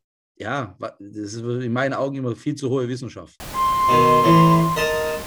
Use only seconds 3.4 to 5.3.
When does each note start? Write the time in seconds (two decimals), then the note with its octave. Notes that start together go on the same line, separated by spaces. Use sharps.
3.56 C6
3.89 B2 D#3
4.24 A2 E3
4.76 A#4 D#5 A5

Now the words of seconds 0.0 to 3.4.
ja, das ist in meinen Augen immer viel zu hohe Wissenschaft.